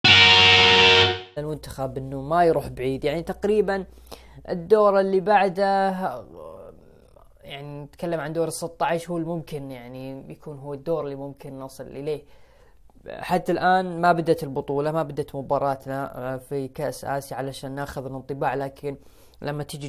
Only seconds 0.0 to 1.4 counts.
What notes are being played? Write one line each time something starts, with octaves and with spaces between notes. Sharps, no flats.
F#4 A#4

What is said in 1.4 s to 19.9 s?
المنتخب إنه ما يروح بعيد. يعني تقريبا الدور اللي بعده يعني نتكلم عن دور ال 16 هو الممكن يعني يكون هو الدور اللي ممكن نصل إليه. حتى الآن ما بدت البطولة ما بدت مباراتنا آه، في كأس آسيا علشان ناخذ الانطباع لكن لما تيجي